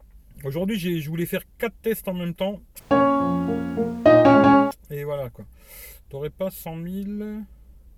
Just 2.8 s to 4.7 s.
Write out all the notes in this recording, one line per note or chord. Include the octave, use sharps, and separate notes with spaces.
A#3 C#4 C#5
F2
A#3
A#3
A#2 D#4 D#5
C#4 C#5
G#3
C#4 C#5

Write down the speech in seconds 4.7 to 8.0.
Et voilà, quoi. T'aurais pas 100 000